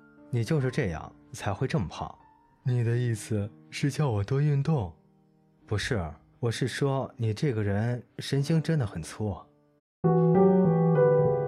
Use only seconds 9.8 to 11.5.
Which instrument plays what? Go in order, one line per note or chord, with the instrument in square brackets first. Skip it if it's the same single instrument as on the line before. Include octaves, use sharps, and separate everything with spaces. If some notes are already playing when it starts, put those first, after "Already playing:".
[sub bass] E3 [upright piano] F#4
[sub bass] F#3 [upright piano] G4
[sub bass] E3
[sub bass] D3 [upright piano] B4
[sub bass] D3
C#3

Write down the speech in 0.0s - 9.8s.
你就是这样才会这么胖？你的意思是叫我多运动？不是，我是说你这个人神经真的很粗。